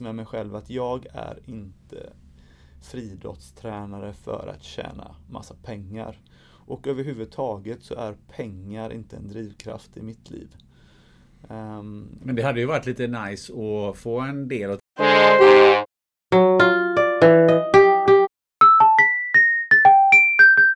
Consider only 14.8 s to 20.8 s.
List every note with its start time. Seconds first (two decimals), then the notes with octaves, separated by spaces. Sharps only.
15.00 D3 G#3 C5
15.40 G#2 G4
16.32 F#3
16.60 F4
16.97 D5
17.22 E3
17.48 D#5
17.74 G4
18.08 G4
18.61 E6
18.80 A5
18.99 B6
19.34 A#6
19.71 A6
19.85 G5
20.12 D7
20.39 G6
20.57 G6